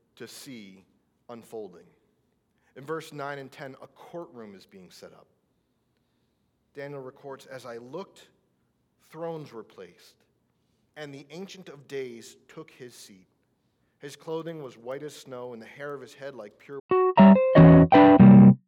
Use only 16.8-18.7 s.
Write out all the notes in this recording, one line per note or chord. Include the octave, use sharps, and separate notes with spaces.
F#4
G3 C#5 E5 A#5
C5
E2 E3 C#4 F#4 C#5 D#5
D4 B4 E5 G5
C3 F#3 G3 A#3